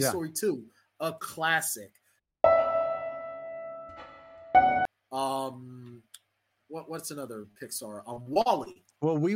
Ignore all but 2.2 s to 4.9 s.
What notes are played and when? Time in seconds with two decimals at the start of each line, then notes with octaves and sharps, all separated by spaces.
2.44 E5
4.55 F#5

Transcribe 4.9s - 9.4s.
Um, what what's another Pixar? Um, WALL-E, Well, we